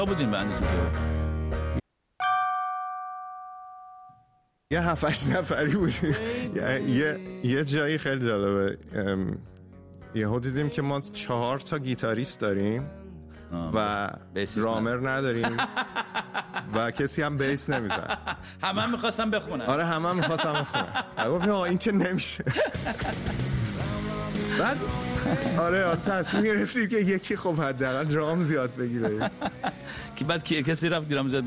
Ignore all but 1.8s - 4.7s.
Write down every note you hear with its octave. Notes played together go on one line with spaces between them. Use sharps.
F#5 D6 G6